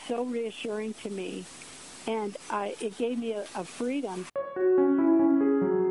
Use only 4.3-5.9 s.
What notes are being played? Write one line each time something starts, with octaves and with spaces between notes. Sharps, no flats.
C#5
F#4
C#4
E4
C#4
G#4
F#3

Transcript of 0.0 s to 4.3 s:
so reassuring to me, and I, it gave me a, a freedom